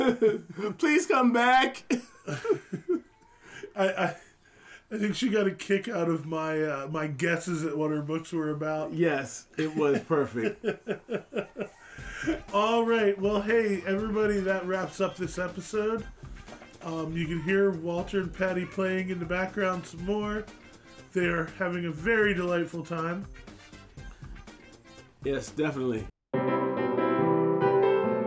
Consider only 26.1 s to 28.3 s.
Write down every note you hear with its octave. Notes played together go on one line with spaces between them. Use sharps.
C3 G3 C4
C4 E4
C4
B2 G3 C4
C4 E4
C3 E3 G3
C3 G3 G4 B4
A4 C5
B2 F#3 A3